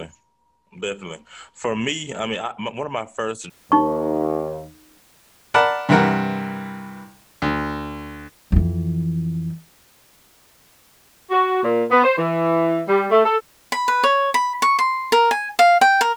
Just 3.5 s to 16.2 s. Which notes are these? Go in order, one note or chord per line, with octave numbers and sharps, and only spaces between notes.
D#2 D#4 C#6
A#4 D5 F#5 A5 B5
G2 C3 E3 A#4 F#5
D2
F2 E3
F#4
A#2
B3
C5
E3
G3
A3
A4
B5
B4
C#5
B5
C#6
C6
A#4
G#5
F5
G5
A#4